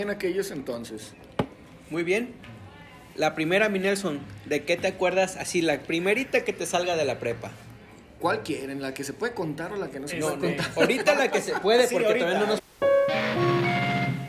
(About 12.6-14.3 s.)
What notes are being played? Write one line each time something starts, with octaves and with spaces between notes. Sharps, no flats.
C5 C#5
A3 D#4 G5
B4
B1 C#3 F4 C#6
F5 C#7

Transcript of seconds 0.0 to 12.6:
en aquellos entonces. Muy bien. La primera, mi Nelson, ¿de qué te acuerdas? Así, la primerita que te salga de la prepa. ¿Cuál quieren? ¿La que se puede contar o la que no se No, puede no. contar? Ahorita la que se puede, Sí, porque ahorita, todavía no nos